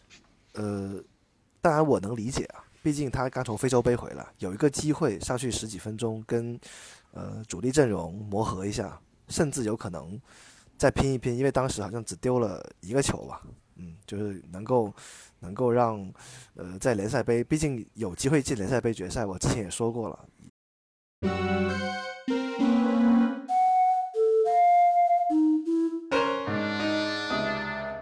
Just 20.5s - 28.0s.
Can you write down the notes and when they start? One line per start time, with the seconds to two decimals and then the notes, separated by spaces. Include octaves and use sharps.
21.22 F#2 G3 F#4 F#5 E6
21.68 C5 F#5 G6 C#7
22.28 C4 A#4
22.59 A#3 C4 C#4 B4
23.49 F#5
24.15 A4
24.45 F5
25.30 D#4
25.66 E4
26.11 C#4 A#4 C5 F#6
26.47 G#2 D4
26.80 D#4
27.30 C#2 C3 D#6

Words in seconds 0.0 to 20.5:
呃，当然我能理解啊，毕竟他刚从非洲杯回来，有一个机会上去十几分钟跟呃主力阵容磨合一下，甚至有可能再拼一拼，因为当时好像只丢了一个球吧，嗯，就是能够能够让呃在联赛杯，毕竟有机会进联赛杯决赛，我之前也说过了，